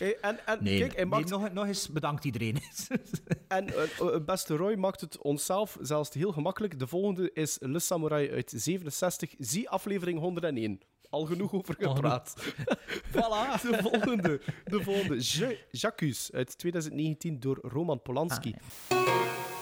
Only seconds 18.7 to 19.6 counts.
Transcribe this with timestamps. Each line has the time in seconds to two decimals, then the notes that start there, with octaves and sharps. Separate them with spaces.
18.91 F#4
19.07 F3 A#3